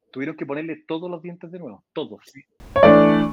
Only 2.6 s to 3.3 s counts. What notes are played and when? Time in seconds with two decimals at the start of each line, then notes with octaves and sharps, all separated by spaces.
2.76 C#5
2.83 E3 A3 D4 D5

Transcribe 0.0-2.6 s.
tuvieron que ponerle todos los dientes de nuevo, todos.